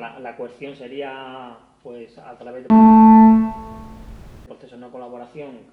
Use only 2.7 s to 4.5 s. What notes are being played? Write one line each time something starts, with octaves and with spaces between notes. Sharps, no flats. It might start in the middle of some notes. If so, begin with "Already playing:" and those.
Already playing: A3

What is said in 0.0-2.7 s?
la, coerción sería pues a través de